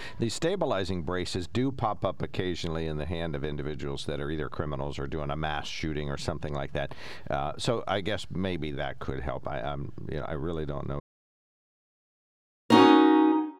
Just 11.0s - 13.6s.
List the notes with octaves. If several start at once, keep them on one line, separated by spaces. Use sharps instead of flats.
C#4 D#4 F#4 A#4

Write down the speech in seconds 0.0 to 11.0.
These stabilizing braces do pop up occasionally in the hand of individuals that are either criminals or doing a mass shooting or something like that. Uh, so I guess maybe that could help. I, you know, I really don't know.